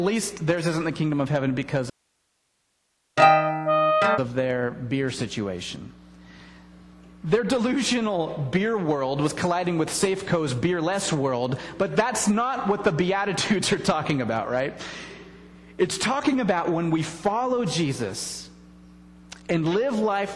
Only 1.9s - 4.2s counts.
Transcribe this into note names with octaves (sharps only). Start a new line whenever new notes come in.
D#3 D#5 E5 G5
D#5
G3 A3